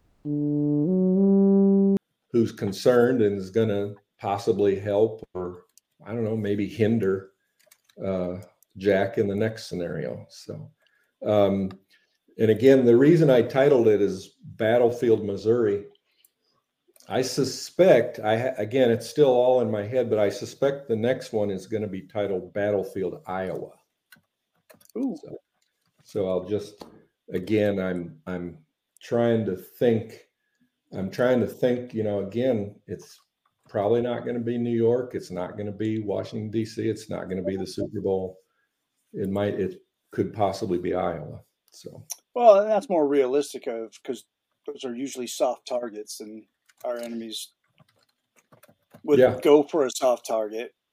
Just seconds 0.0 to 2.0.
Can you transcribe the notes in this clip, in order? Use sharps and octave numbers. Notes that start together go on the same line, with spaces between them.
D3
F#3
G3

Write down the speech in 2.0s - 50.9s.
who's concerned and is going to possibly help or I don't know, maybe hinder uh, Jack in the next scenario. So, um, and again, the reason I titled it is Battlefield Missouri I suspect I again it's still all in my head, but I suspect the next one is going to be titled Battlefield Iowa. Ooh. So, so I'll just again I'm I'm trying to think I'm trying to think, you know, again, it's probably not going to be New York, it's not going to be Washington DC, it's not going to be the Super Bowl. It might it could possibly be Iowa. So well, that's more realistic of because those are usually soft targets and our enemies would yeah. go for a soft target.